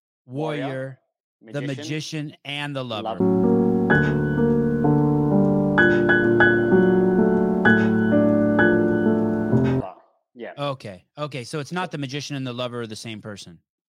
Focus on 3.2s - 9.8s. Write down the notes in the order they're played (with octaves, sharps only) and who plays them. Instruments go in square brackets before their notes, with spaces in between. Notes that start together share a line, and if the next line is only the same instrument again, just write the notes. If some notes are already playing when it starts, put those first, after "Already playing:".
Already playing: [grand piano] A2 F#3 C#4
A#3
D2 F#6 G#6
A#3
D3
G3
A#2 F#6 G#6
F#6 G#6
A#2
F#6 G#6
F#3
A3
A2 F#6 G#6
D4
F3 F#6 G#6
A3
F1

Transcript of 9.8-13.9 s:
lover. Yeah. Okay. Okay. So it's not the magician and the lover are the same person.